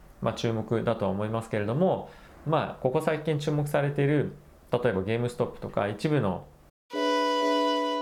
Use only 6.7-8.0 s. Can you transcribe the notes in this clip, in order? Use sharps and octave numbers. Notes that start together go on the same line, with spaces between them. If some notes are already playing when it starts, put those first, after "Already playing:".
D4 G#4 B4 C#5 E5
D4 G#4 C#5 E5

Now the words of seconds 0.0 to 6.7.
まあ、注目だとは思いますけれども、まあ、ここ最近注目されている、例えばゲームストップとか一部の